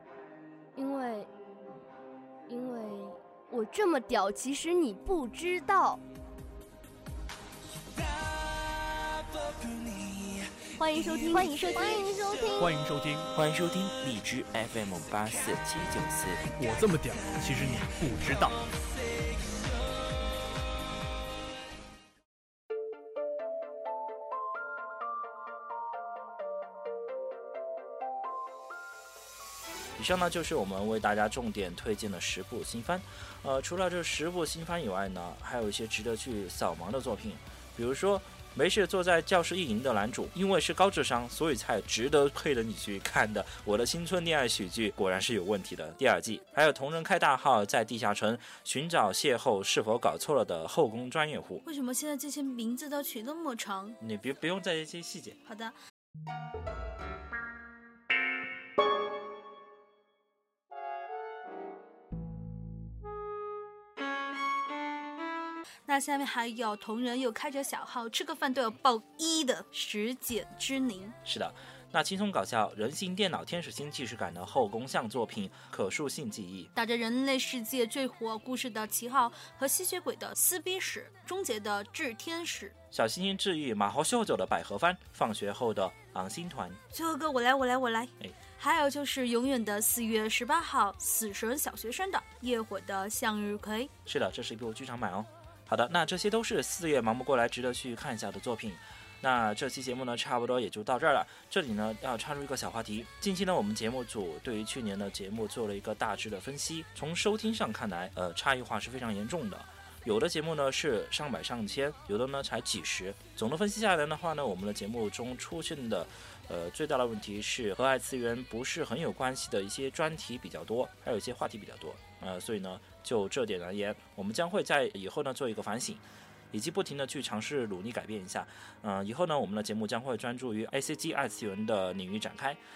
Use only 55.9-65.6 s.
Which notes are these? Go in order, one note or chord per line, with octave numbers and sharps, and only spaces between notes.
D#3
A#3 F#5 A#5
E2 A4
A#1 E2 A#4 E5
C#2 D3 F#3 G3
A#3
C4 F#4 A4 A#4 F5 F#5
G#4 D5 C#6
F#4 G#4 C#5 F5 F#5 G#5
A4 F#5
F#3 G#3 A#3 D4 E4 G4
A1 E3
G#4
C#4
C#6
D4
E4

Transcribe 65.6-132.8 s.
那下面还有同人又开着小号吃个饭都要报一的石简之宁。是的。那轻松搞笑、人形电脑天使星既视感的后宫向作品《可塑性记忆》，打着人类世界最火故事的旗号和吸血鬼的撕逼史，终结的炽天使，小星星治愈马猴秀九的百合番，放学后的昂星团。最后个我来我来我来，哎，还有就是永远的四月十八号，死神小学生的夜火的向日葵。是的，这是一部剧场版哦。好的，那这些都是四月忙不过来值得去看一下的作品。那这期节目呢，差不多也就到这儿了。这里呢，要插入一个小话题。近期呢，我们节目组对于去年的节目做了一个大致的分析。从收听上看来，呃，差异化是非常严重的。有的节目呢是上百上千，有的呢才几十。总的分析下来的话呢，我们的节目中出现的，呃，最大的问题是和爱次元不是很有关系的一些专题比较多，还有一些话题比较多。呃，所以呢，就这点而言，我们将会在以后呢做一个反省。以及不停的去尝试努力改变一下，嗯，以后呢，我们的节目将会专注于 A C G 二次元的领域展开，